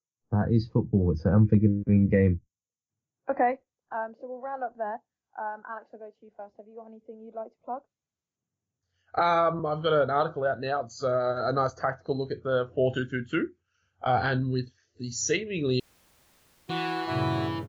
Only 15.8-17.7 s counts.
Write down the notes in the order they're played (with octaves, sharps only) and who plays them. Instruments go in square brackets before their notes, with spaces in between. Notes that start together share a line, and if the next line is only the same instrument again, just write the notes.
[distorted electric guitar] E3 [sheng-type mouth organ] F#4
[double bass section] G2 A#2 C#3 [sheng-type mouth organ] E4 F#4